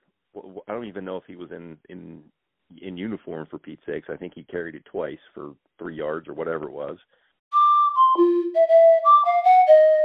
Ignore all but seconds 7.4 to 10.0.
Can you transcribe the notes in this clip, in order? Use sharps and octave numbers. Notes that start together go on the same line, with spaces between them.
D6
C6
F4
E5
E5
D6
F5
F#5
D#5